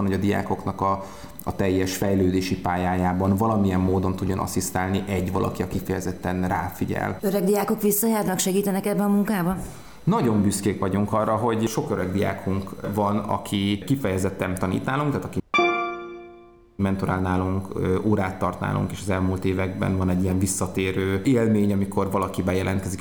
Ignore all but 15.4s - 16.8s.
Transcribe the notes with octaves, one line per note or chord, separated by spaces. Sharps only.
F4 D6